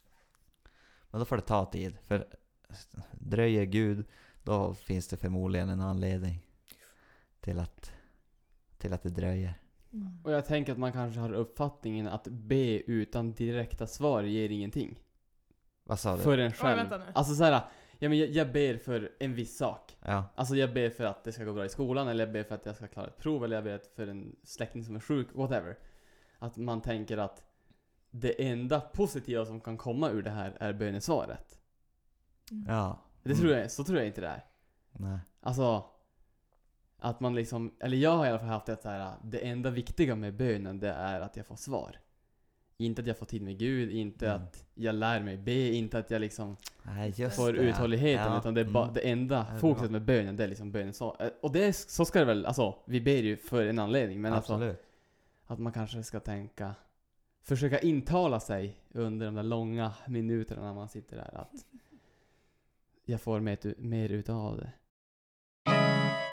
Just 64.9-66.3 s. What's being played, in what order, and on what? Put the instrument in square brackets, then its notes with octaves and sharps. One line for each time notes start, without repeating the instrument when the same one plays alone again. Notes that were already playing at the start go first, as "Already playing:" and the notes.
[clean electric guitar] C#3 [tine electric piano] E3 G3 G#3 [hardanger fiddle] C#5 B5 [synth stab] D#5 E5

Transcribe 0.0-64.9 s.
Men då får det ta tid. För dröjer Gud, då finns det förmodligen en anledning till att, till att det dröjer. Mm. Och jag tänker att man kanske har uppfattningen att be utan direkta svar ger ingenting. Vad sa du? För en Oj, själv. vänta nu. Alltså såhär, ja men jag, jag ber för en viss sak. Ja, Alltså jag ber för att det ska gå bra i skolan, eller jag ber för att jag ska klara ett prov, eller jag ber för en släkting som är sjuk, whatever. Att man tänker att det enda positiva som kan komma ur det här är bönesvaret. ja. Det tror jag, så tror jag inte det är. Nej. Alltså, att man liksom, eller jag har i alla fall haft det så här, det enda viktiga med bönen det är att jag får svar. Inte att jag får tid med Gud, inte Mm. att jag lär mig be, inte att jag liksom Nej, just får det. uthålligheten, Ja, utan det är mm. bara, det enda Det fokuset med bönen, det är liksom bönens svar. Eh, Och det är, så ska det väl, alltså, vi ber ju för en anledning, men alltså Absolut. att man kanske ska tänka, försöka intala sig under de där långa minuterna när man sitter där att jag får mer, mer utav det